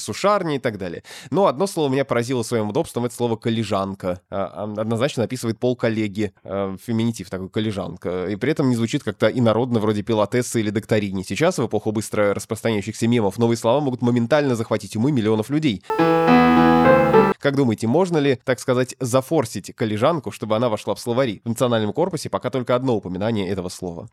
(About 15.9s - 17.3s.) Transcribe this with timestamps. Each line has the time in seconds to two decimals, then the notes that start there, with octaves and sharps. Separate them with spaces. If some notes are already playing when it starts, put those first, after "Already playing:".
Already playing: A4
15.99 E3
16.27 E2
16.56 E3
16.85 D2 C5
17.13 G3 A4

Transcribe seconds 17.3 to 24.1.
Как думаете, можно ли, так сказать, зафорсить коллежанку, чтобы она вошла в словари? В национальном корпусе пока только одно упоминание этого слова.